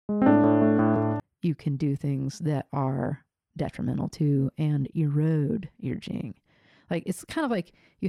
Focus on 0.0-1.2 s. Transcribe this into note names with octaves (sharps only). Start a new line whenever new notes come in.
G#3
C4
A2 D4
A2
A3
A2
A2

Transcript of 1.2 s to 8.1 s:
you can do things that are detrimental to and erode your Jing. Like it's kind of like you